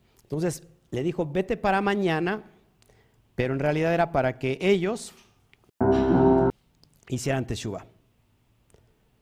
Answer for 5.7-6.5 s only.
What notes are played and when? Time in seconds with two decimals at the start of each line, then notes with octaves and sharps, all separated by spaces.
5.81 C2
6.10 C3 F3